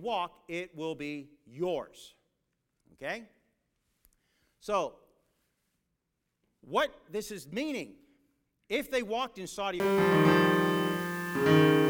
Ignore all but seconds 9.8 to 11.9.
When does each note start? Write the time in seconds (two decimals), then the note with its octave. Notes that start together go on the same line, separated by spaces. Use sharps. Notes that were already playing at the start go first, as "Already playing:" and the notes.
Already playing: G3
9.98 F3
10.11 D#3
10.25 F3
11.35 C#3
11.46 D#3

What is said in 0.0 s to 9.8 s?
walk, it will be yours. Okay? So, what this is meaning, if they walked in Saudi